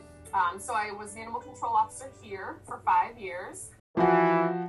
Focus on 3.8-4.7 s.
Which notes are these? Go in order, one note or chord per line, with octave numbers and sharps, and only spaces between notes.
E3 F3 F#4